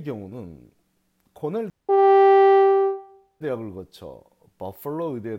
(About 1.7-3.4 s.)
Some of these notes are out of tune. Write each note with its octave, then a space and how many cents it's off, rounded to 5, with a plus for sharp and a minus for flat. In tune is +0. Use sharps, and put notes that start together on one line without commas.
G4 -5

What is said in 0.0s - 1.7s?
경우는 코넬